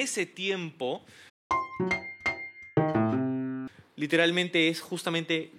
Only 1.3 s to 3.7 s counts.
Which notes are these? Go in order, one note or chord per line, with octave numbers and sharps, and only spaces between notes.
C6
F#3
C7
C7
D#3
A2
C3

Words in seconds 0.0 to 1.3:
ese tiempo,